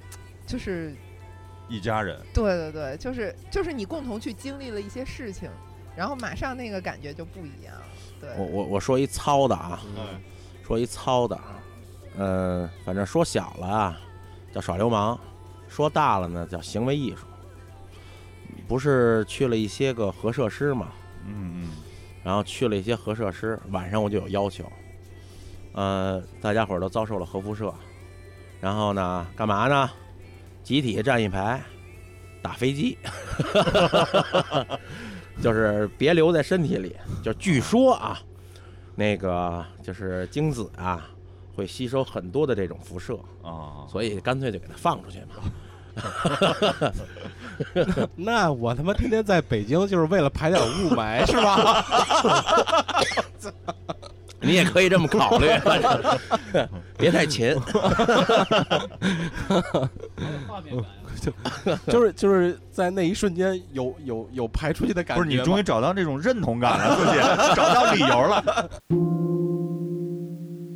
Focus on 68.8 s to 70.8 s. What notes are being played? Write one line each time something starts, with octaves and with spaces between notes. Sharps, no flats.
E3 F3 D4 F4